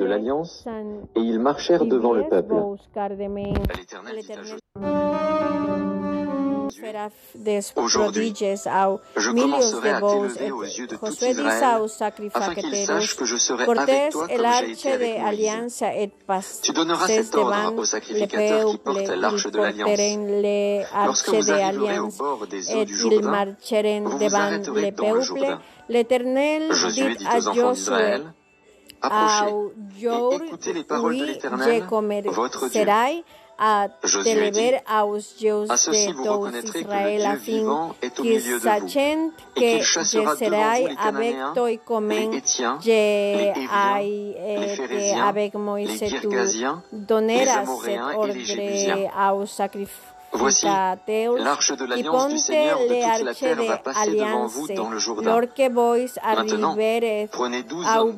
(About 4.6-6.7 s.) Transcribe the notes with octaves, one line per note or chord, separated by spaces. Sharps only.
G3
F#3 D4
D#4
F#3 D4
G3
F#3
D4
C#4
G#3